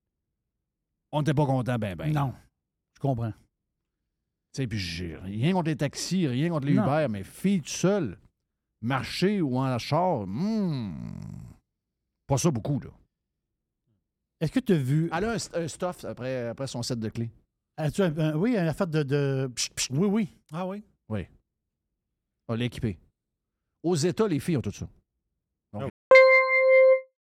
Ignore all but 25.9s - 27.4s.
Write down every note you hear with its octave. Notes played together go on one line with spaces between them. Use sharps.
C5 C7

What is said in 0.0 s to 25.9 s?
On n'était pas content, ben, ben. Non. Je comprends. Tu sais, puis j'ai rien contre les taxis, rien contre les Non. Uber, mais fille toute seule, marcher ou en char, hmm, pas ça beaucoup, là. Est-ce que tu as vu. Elle a un, un stuff après, après son set de clés. As-tu un- un- oui, une affaire de. de- psh, psh, oui, oui. Ah oui? Oui. Elle l'a équipé. Aux États, les filles ont tout ça. Donc, oui.